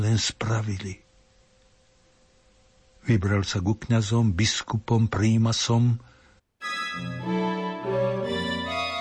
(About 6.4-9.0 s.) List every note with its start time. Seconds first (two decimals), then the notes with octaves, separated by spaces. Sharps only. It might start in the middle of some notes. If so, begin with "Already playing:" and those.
6.63 D#6 E6 G#6 B6
6.93 B1 F2
7.23 F#3 D4 E4 A4
7.82 B1 G3 C#5
8.25 F2 A#3 D5 B5 A6
8.67 E5 F5 C#6 D#6